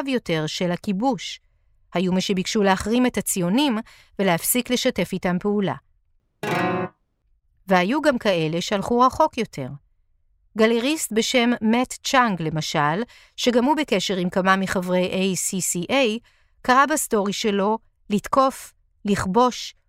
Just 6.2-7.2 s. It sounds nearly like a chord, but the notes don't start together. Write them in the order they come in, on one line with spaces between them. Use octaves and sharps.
G#3 B2 F3 F#3 G#2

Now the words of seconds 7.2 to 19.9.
והיו גם כאלה שהלכו רחוק יותר. גלריסט בשם מאט צ'אנג, למשל, שגם הוא בקשר עם כמה מחברי ACCA, קרא בסטורי שלו לתקוף, לכבוש